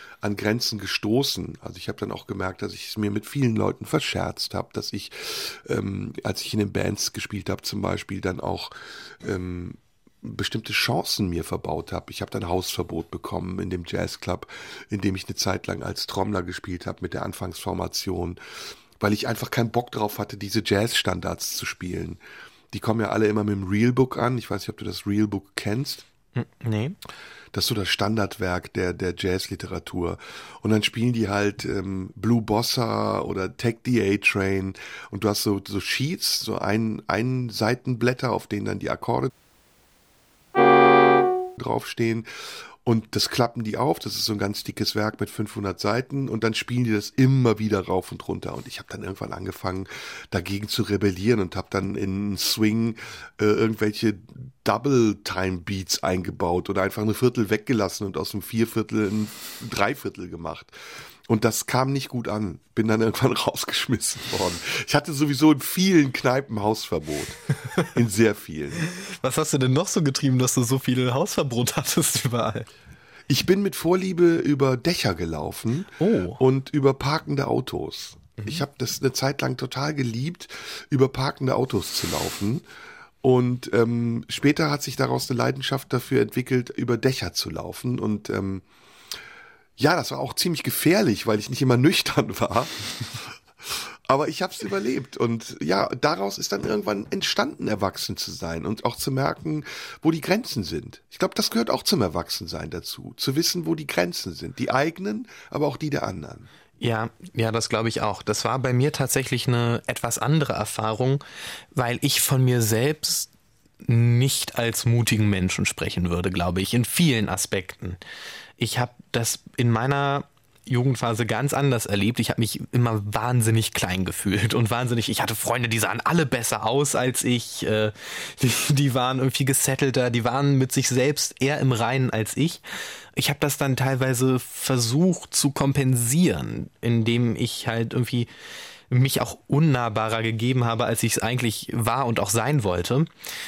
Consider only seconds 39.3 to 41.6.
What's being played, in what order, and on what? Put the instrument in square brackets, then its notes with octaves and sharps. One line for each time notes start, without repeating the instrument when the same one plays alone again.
[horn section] C#3 A#3 G4 [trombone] F#4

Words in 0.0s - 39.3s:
an Grenzen gestoßen. Also ich habe dann auch gemerkt, dass ich es mir mit vielen Leuten verscherzt habe, dass ich, ähm, als ich in den Bands gespielt habe, zum Beispiel dann auch ähm, bestimmte Chancen mir verbaut habe. Ich habe dann Hausverbot bekommen in dem Jazzclub, in dem ich eine Zeit lang als Trommler gespielt habe mit der Anfangsformation weil ich einfach keinen Bock drauf hatte, diese Jazz-Standards zu spielen. Die kommen ja alle immer mit dem Realbook an. Ich weiß nicht, ob du das Realbook kennst. Hm, nee. Das ist so das Standardwerk der, der Jazzliteratur. Und dann spielen die halt ähm, Blue Bossa oder Tech the A-Train und du hast so, so Sheets, so ein, ein Seitenblätter, auf denen dann die Akkorde